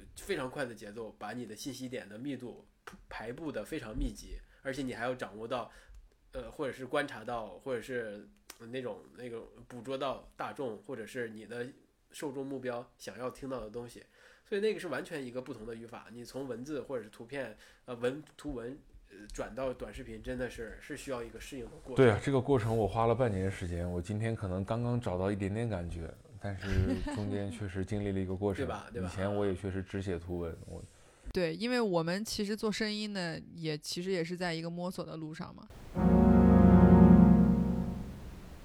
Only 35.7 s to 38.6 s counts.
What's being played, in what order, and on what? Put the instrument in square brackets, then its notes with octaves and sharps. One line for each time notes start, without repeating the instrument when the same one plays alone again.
[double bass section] C2 F#2 F3 F#3 G#3 A#3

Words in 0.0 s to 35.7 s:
非常快的节奏，把你的信息点的密度排布的非常密集，而且你还要掌握到，呃，或者是观察到，或者是那种那个捕捉到大众或者是你的受众目标想要听到的东西，所以那个是完全一个不同的语法，你从文字或者是图片，呃，文图文。转到短视频真的是是需要一个适应的过程。对啊，这个过程我花了半年时间，我今天可能刚刚找到一点点感觉，但是中间确实经历了一个过程， 对吧？对吧？以前我也确实只写图文，我。对，因为我们其实做声音呢，也其实也是在一个摸索的路上嘛。